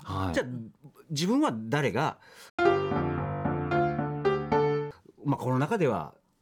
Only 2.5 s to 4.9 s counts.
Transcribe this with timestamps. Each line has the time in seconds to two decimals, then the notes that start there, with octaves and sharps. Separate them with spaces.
2.59 F4
2.65 G1 G4
2.91 F2 D3
3.18 G1
3.45 F2 D3
3.71 D2 F4
3.98 D3
4.24 D2 G4
4.52 D3 A4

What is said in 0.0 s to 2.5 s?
はい、じゃあ、自分は誰が、